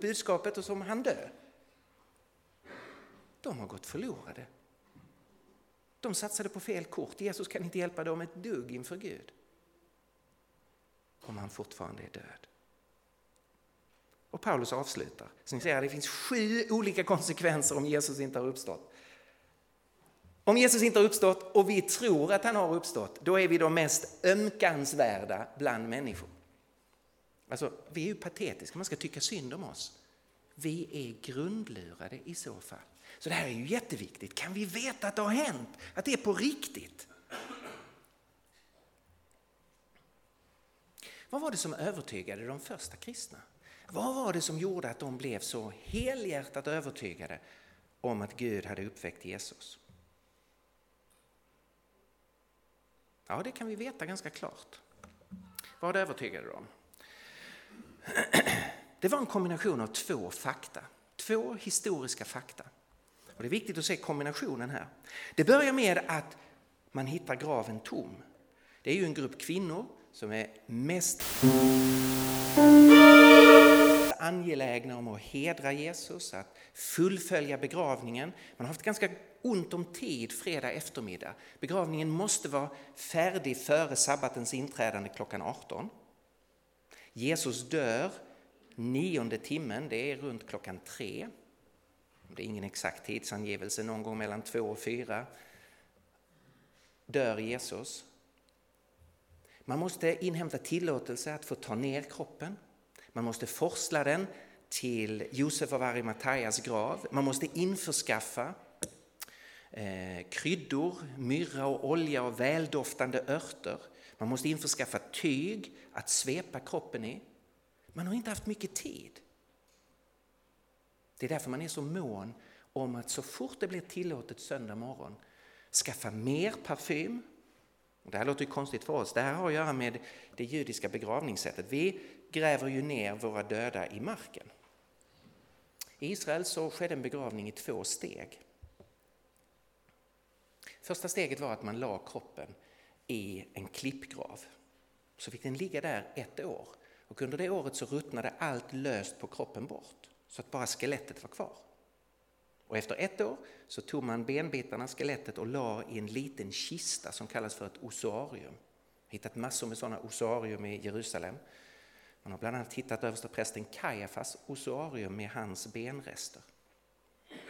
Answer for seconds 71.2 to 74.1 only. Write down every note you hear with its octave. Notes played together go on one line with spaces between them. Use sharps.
C3
D4
A#4 D5 D#5